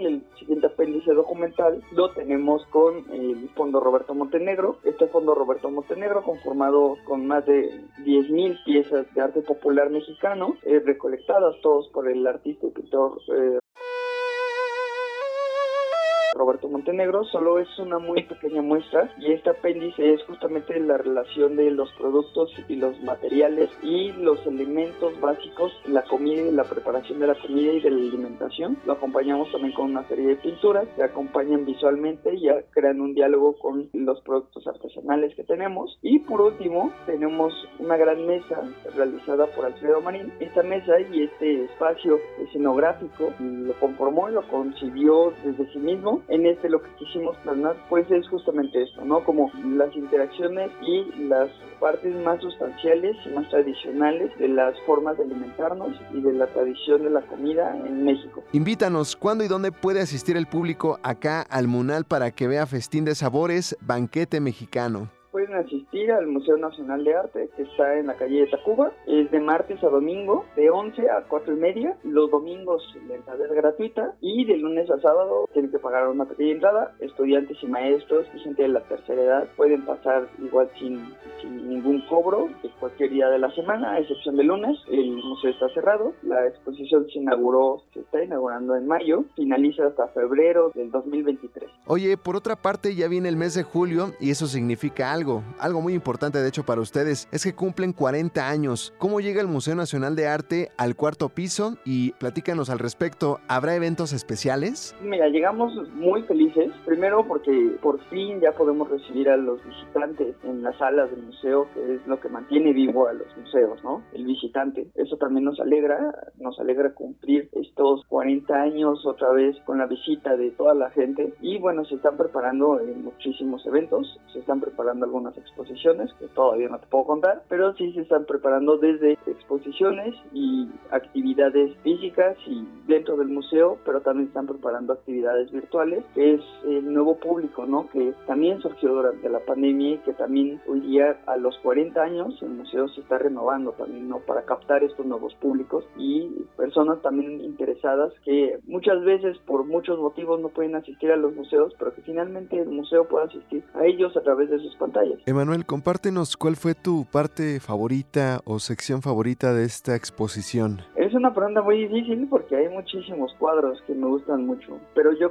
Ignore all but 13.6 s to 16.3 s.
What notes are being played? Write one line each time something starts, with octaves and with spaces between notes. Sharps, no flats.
B4
C#5
E5